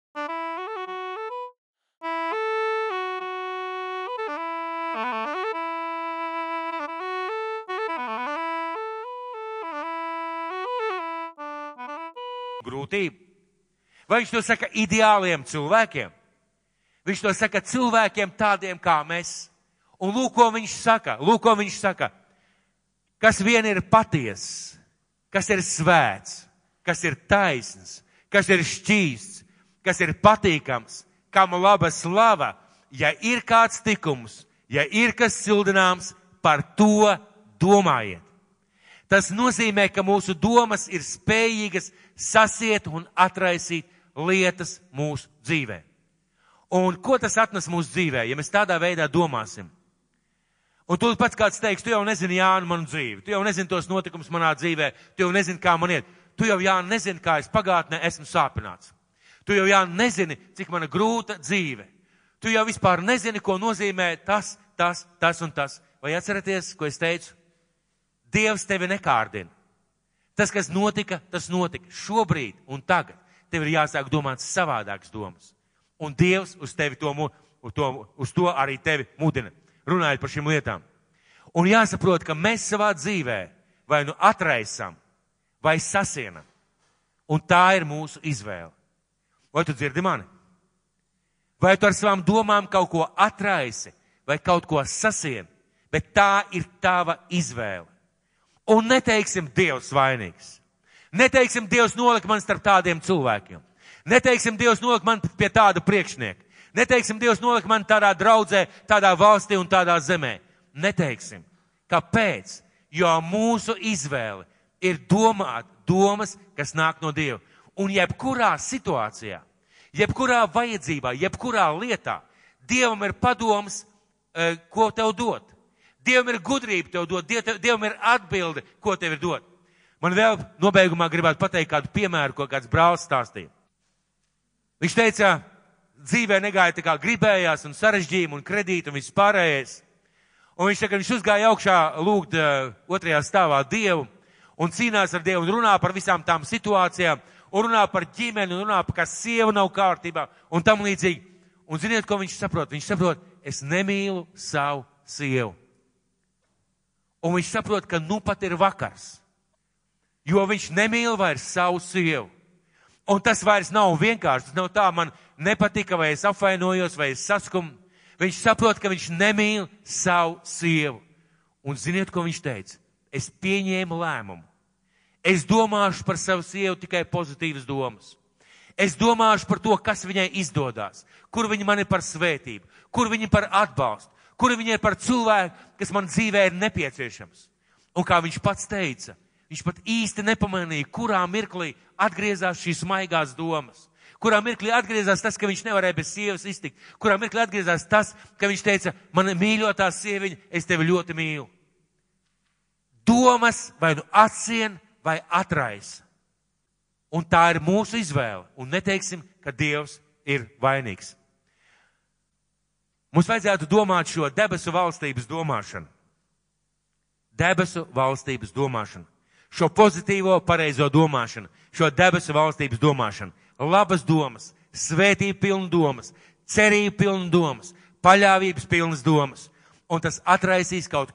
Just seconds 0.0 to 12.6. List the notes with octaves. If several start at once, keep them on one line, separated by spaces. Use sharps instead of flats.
D4
E4
F#4
A4
F#4
F#4
A4
B4
E4
A4
F#4
F#4
B4
A4
D4
E4
A3
B3
A3
D4
F#4
A4
E4
E4
D4
E4
F#4
A4
F#4
A4
E4
B3
A3
B3
D4
E4
A4
B4
A4
E4
D4
E4
F#4
B4
A4
F#4
E4
D4
B3
D4
E4
B4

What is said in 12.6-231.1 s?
un grūtību, vai viņš to saka ideāliem cilvēkiem, Viņš to saka cilvēkiem tādiem kā mēs. Un lūk, ko viņš saka, lūk, ko viņš saka. Kas vien ir patiess, kas ir svēts, kas ir taisns, kas ir šķīsts, kas ir patīkams, kam laba slava, ja ir kāds tikums, ja ir kas sildināms, par to domājiet. Tas nozīmē, ka mūsu domas ir spējīgas sasiet un atraisīt lietas mūsu dzīvē. Un ko tas atnes mūsu dzīvē, ja mēs tādā veidā domāsim? Un tu pats kāds teiks, tu jau nezini Jānu manu dzīvi, tu jau nezini tos notikumus manā dzīvē, tu jau nezini, kā man iet. Tu jau Jāni nezini, kā es pagātnē esmu sāpināts. Tu jau Jāni nezini, cik mana grūta dzīve. Tu jau vispār nezini, ko nozīmē tas, tas, tas un tas. Vai atceraties, ko es teicu? Dievs tevi nekārdina. Tas, kas notika, tas notika šobrīd un tagad. Tev ir jāsāk domāt savādākas domas. Un Dievs uz tevi to, uz to, uz to arī tevi mudina, runājot par šīm lietām. Un jāsaprot, ka mēs savā dzīvē vai nu atraisam, vai sasienam. Un tā ir mūsu izvēle. Vai tu dzirdi mani? Vai tu ar savām domām kaut ko atraisi, vai kaut ko sasien, bet tā ir tava izvēle. Un neteiksim, Dievs vainīgs. Neteiksim, Dievs nolika man starp tādiem cilvēkiem. Neteiksim, Dievs noliek man pie tāda priekšnieka. Neteiksim, Dievs noliek man tādā draudzē, tādā valstī un tādā zemē. Neteiksim. Kāpēc? Jo mūsu izvēle ir domāt domas, kas nāk no Dieva. Un jebkurā situācijā, jebkurā vajadzībā, jebkurā lietā, Dievam ir padoms, e, ko tev dot. Dievam ir gudrība tev dot, Dievam ir atbilde, ko tev ir dot. Man vēl nobeigumā gribētu pateikt kādu piemēru, ko kāds brālis stāstīja. Viņš teica, dzīvē negāja tā kā gribējās un sarežģījumi un kredīti un viss pārējais. Un viņš saka, viņš uzgāja augšā lūgt uh, otrajā stāvā Dievu un cīnās ar Dievu un runā par visām tām situācijām un runā par ģimeni un runā par, ka sieva nav kārtībā un tam līdzīgi. Un ziniet, ko viņš saprot? Viņš saprot, es nemīlu savu sievu. Un viņš saprot, ka nu pat ir vakars, jo viņš nemīl vairs savu sievu. Un tas vairs nav vienkārši. Tas nav tā, man nepatika, vai es apvainojos, vai es saskumu. Viņš saprot, ka viņš nemīl savu sievu. Un ziniet, ko viņš teica? Es pieņēmu lēmumu. Es domāšu par savu sievu tikai pozitīvas domas. Es domāšu par to, kas viņai izdodas, kur viņa man ir par svētību, kur viņa par atbalstu, kur viņa ir par cilvēku, kas man dzīvē ir nepieciešams. Un kā viņš pats teica, Viņš pat īsti nepamanīja, kurā mirklī atgriezās šīs maigās domas. Kurā mirklī atgriezās tas, ka viņš nevarēja bez sievas iztikt. Kurā mirklī atgriezās tas, ka viņš teica, man mīļotā sieviņa, es tevi ļoti mīlu. Domas vai nu atsien vai atraisa. Un tā ir mūsu izvēle. Un neteiksim, ka Dievs ir vainīgs. Mums vajadzētu domāt šo debesu valstības domāšanu. Debesu valstības domāšanu. Šo pozitīvo, pareizo domāšanu. Šo debesu valstības domāšanu. Labas domas, svētību pilnu domas, cerību pilnu domas, paļāvības pilnas domas. Un tas atraisīs kaut